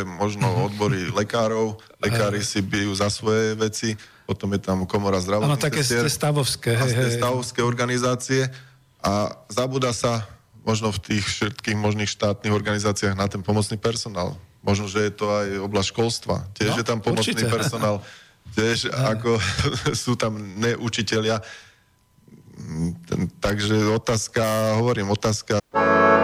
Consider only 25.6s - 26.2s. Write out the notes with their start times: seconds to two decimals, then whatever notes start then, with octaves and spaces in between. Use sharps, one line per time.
25.74 F#2 E3 A3 A4 C#5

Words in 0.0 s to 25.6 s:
možno mm-hmm. odbory lekárov, lekári si bijú za svoje veci, potom je tam komora zdravotných Áno, také stavovské. Hej, hej. stavovské organizácie a zabúda sa možno v tých všetkých možných štátnych organizáciách na ten pomocný personál. Možno, že je to aj oblasť školstva. Tiež no, je tam pomocný určite. personál. Tiež ako sú tam neučiteľia. Takže otázka, hovorím, otázka